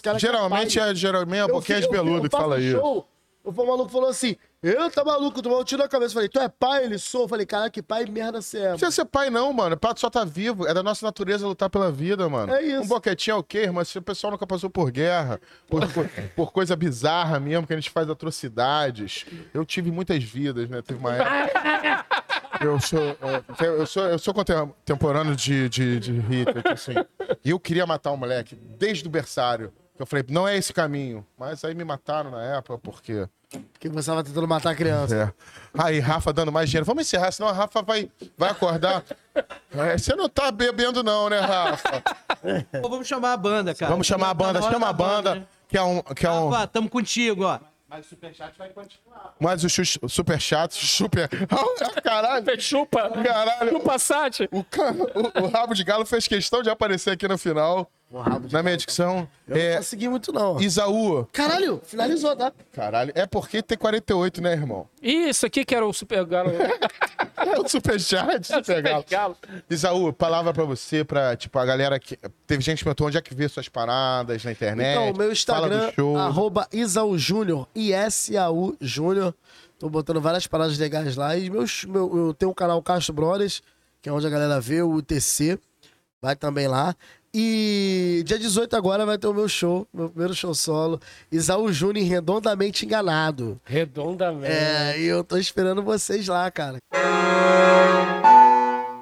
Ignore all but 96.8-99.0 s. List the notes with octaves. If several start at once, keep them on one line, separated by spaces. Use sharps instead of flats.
F3 F#3 G#4 C#5 G#5
B2 A5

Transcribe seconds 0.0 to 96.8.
Cara que Geralmente é, geralmente é eu fui- peludo que fala no isso. O maluco falou assim: Eu tá maluco, tomar um tiro na cabeça. Eu falei, tu é pai? Ele sou. Eu falei, cara, que pai merda você é. Não precisa ser pai, não, mano. Pato só tá vivo. É da nossa natureza lutar pela vida, mano. É isso. Um boquetinho é o quê, irmão? Se o pessoal nunca passou por guerra, por, por, por coisa bizarra mesmo, que a gente faz atrocidades. Eu tive muitas vidas, né? Teve uma época. Eu sou, é, eu sou, eu sou contemporâneo de, de, de Hitler, assim. E eu queria matar o moleque desde o berçário. Eu falei, não é esse caminho. Mas aí me mataram na época, porque. Porque você tava tentando matar a criança. É. Aí, Rafa dando mais dinheiro. Vamos encerrar, senão a Rafa vai, vai acordar. É, você não tá bebendo, não, né, Rafa? Pô, vamos chamar a banda, cara. Vamos chamar a banda, Tá chama a da banda, né? que é um. Que é um Rafa, tamo contigo, ó. mas o xux- super chato, super. Ah, Caralho, Chupa. caralho. No Passat. O, o- o Rabo de Galo fez questão de aparecer aqui no final. Na minha dicção. Eu não É, consegui muito, não. Isaú. Caralho, finalizou, tá? Caralho, é porque tem 48, né, irmão? Isso aqui que era o Super Galo. É o super chat, super galo. Galo. Isaú, palavra pra você, pra, tipo, a galera que. Teve gente que perguntou onde é que vê suas paradas na internet. Então, meu Instagram, arroba Isaú Júnior, I-S-A-U Júnior. Tô botando várias paradas legais lá. E meus, meu, eu tenho um canal Castro Brothers, que é onde a galera vê o UTC. Vai também lá. E dia 18 agora vai ter o meu show, meu primeiro show solo. Isaú Júnior redondamente enganado. Redondamente. É, e eu tô esperando vocês lá, cara.